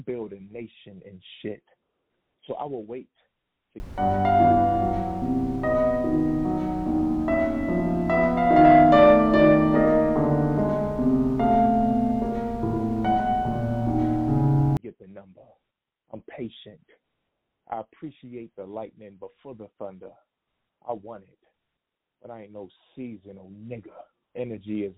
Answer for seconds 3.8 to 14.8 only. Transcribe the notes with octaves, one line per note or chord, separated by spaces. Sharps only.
G2 F#5
F5
E3
F#3
C3
B3 D#5
D#3
F#3
D#2
C#4 E5
F3
B3 E5
F5
D#3
F5
E5
A3 D5
D#3 D5
A#3 D#5
D3
G#3
C3
A3 F5
B2
A#3
A2
G#3 F#5
A#2
D#2
C#3